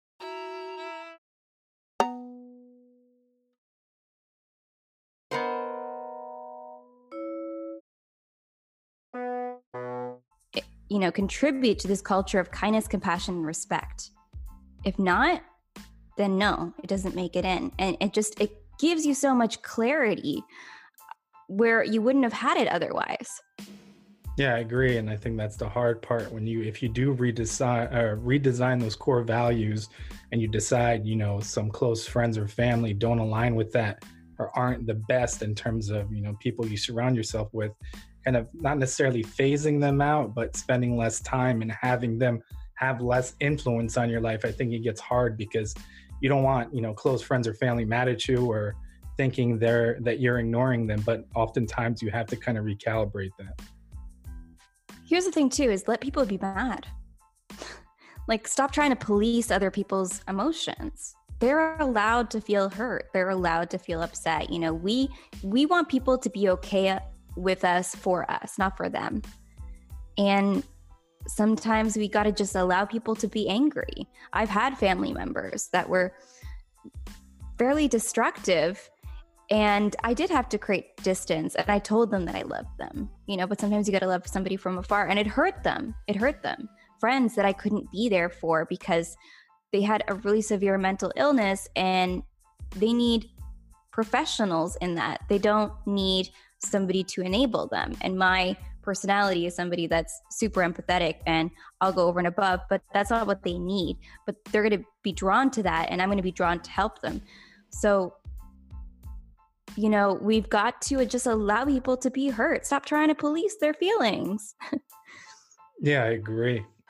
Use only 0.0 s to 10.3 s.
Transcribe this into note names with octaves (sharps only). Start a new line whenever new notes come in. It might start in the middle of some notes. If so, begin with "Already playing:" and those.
E4 F#4 A#5
E4
B3 A#5
B3 A#4 C5 D#5 F#5 A#5
E4 C#5
B3
B2